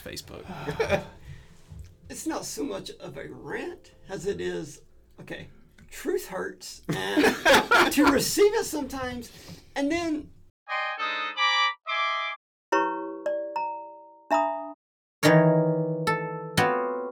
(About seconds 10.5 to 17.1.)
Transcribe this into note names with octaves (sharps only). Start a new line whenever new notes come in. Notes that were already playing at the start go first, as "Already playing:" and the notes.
D5 D#5 G5 G#5 C6
G#3 D4 D#4 A4 C5 D#6
C5 G#5 A#5 B5 D6
D#5 E5 G#5 C6 D6
E4 G4 B4 C#5 A#5 C#6
D5
A#5
D4 E5 A#5 B5 D#6
D#3 E3 D#4 A#4 C#5
A4
B3 C4 F4 F#4 C#5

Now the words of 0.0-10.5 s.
Facebook. it's not so much of a rant as it is okay truth hurts and to receive it sometimes and then